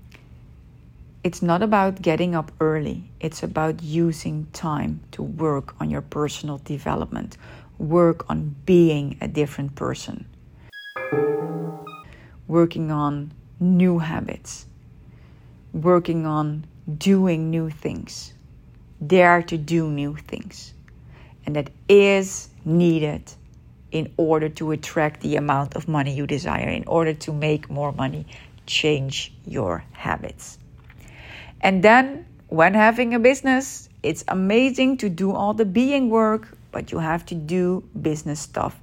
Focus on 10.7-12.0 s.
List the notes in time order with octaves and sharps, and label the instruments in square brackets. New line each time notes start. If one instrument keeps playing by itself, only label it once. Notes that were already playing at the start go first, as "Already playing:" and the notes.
[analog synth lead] G#6
[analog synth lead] C5 [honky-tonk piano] D#6 G#6 D7
[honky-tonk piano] D3 D#3 G#4 [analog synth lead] A4
[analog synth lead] E3
D#6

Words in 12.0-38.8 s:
working on new habits, working on doing new things, dare to do new things. And that is needed in order to attract the amount of money you desire, in order to make more money, change your habits. And then, when having a business, it's amazing to do all the being work, but you have to do business stuff